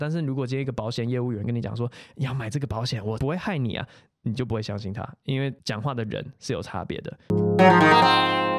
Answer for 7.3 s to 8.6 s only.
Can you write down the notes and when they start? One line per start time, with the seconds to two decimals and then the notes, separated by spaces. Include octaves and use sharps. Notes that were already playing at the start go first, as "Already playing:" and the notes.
Already playing: G#2 F3 G#3
7.59 F#3
7.70 F3
7.81 D#3
7.91 A#3
8.02 C4